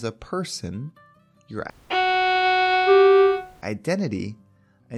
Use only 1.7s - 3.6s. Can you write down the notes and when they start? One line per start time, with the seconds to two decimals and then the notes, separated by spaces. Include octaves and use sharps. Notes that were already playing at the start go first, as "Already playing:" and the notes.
1.90 F#4
2.87 G4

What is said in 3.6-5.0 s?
identity, I